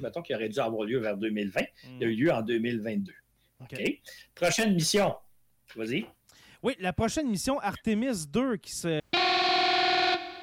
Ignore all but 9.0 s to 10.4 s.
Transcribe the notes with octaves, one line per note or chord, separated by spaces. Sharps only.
F4 F#4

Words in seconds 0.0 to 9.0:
mettons qu'il aurait dû avoir lieu vers 2020. Il a eu lieu en 2022. OK? Prochaine mission. Vas-y. Oui, la prochaine mission Artemis 2 qui,